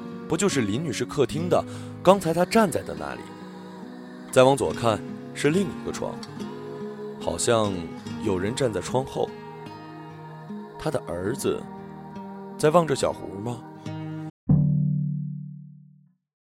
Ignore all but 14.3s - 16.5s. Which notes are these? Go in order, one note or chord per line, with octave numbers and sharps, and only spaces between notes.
D3 F#3 B3